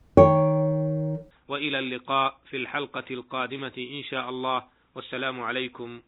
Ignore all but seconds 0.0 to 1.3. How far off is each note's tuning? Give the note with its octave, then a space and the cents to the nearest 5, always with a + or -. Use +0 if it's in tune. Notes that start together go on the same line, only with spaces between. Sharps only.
D#3 +5 C#5 +0 G5 +0